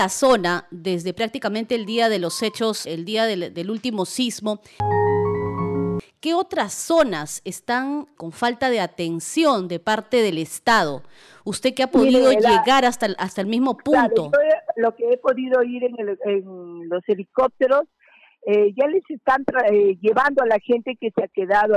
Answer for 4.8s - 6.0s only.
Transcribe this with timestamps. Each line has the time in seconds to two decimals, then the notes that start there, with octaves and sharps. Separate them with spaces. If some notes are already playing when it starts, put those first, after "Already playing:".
Already playing: G#2 A#3 G#5
4.90 F3 A#5
5.07 C#4 B5
5.25 A#3 C#6
5.34 B5
5.41 G#2
5.46 C#6
5.58 F3 C#6
5.75 C#4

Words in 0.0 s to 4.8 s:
la zona desde prácticamente el día de los hechos, el día del, último sismo,